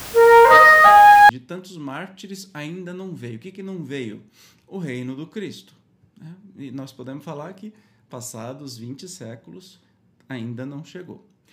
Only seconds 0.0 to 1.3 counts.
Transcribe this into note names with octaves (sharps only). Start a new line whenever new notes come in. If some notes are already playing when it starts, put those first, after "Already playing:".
A#4
C5
D#5
G#5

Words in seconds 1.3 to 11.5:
de tantos mártires, ainda não veio. O que, que não veio? O reino do Cristo. Né? E nós podemos falar que, passados 20 séculos, ainda não chegou.